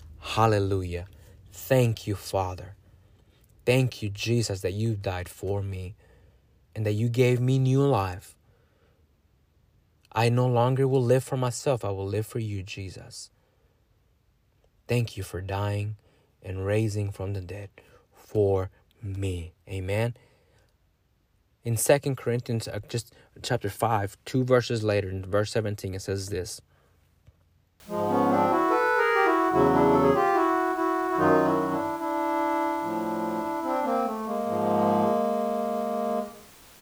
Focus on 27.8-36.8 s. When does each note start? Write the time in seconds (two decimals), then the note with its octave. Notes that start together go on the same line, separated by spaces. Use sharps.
27.88 G#2 F3 G#3
28.09 B3 C#4
28.29 C4 D4
28.50 E4 F#4
28.70 A4 B4
28.98 G#4 A#4
29.15 G4
29.25 E4 F#4
29.52 E2 C#3 F#3 E4 F#4
29.73 D4 E4
29.92 A4
30.03 G#4
30.15 F4 G4
30.35 E4 F#4
30.75 E4 F#4
31.11 E4
31.17 F#2 D#3 F#3 D#4 F4
31.45 E4 F#4
31.72 D4 E4
31.99 D4 E4
32.82 A2 F3
33.63 C4 D4
33.84 A#3 C4
34.05 A3
34.25 G#3 A#3
34.46 G#2 F3